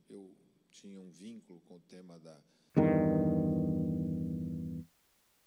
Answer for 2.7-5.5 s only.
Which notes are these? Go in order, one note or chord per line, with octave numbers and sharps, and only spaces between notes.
E2 G2 D#3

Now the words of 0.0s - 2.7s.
Eu tinha um vínculo com o tema da,